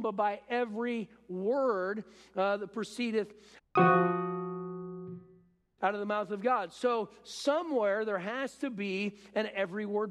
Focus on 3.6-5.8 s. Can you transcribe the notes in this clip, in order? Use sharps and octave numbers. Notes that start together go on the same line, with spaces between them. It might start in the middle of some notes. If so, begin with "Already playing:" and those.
F3 F#4 D#6